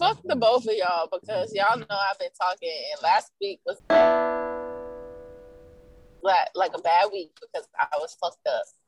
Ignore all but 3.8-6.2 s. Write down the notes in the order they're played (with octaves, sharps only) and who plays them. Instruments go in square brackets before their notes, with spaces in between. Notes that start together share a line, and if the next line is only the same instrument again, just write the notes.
[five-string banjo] B3 D4 E4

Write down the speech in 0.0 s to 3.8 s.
Fuck the both of y'all because y'all know I've been talking, and last week was